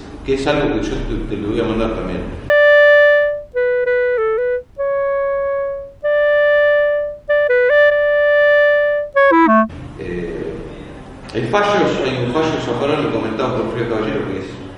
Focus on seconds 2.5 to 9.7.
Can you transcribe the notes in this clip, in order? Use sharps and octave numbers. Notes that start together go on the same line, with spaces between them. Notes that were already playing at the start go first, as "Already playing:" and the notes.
Already playing: D5
B4
B4
A4
B4
C#5
D5
D5
B4
D5
D5
C#5
E4
A3